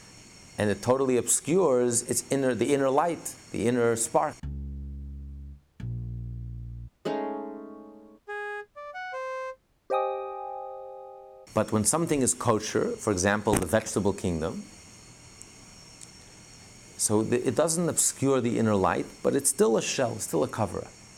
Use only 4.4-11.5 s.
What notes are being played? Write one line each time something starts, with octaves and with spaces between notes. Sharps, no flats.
C#2
A#1
G#3 A3 C#4 D#4
G#4
D5
F#5
C5
G4 C5 D#5 G5 G#5 D#6